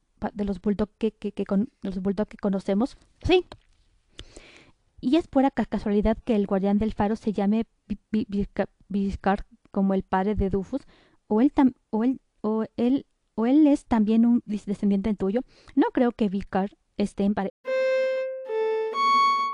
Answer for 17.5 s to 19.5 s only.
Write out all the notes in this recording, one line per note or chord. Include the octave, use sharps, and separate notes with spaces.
C5
A4
C#6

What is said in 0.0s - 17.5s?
de los Bulldog que, que, que con, los Bulldog que conocemos. Sí. Y es pura casualidad que el guardián del faro se llame Picard como el padre de Dufus, o él, es también un descendiente tuyo. No creo que Picard esté